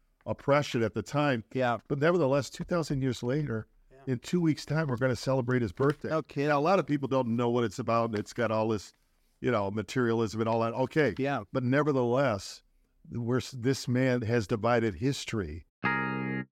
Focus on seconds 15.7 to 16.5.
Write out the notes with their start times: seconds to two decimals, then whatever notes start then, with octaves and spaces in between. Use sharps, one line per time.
15.84 C2 G#4 A#4